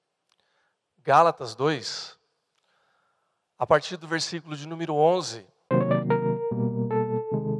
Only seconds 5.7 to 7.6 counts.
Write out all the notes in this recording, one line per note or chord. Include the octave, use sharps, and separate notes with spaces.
C3 D#3 F#3 A#3 C5
C#5
D5
A#4
B2 G3 A#3
A4
C3 D#3 G#3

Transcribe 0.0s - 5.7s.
Gálatas 2, a partir do versículo de número 11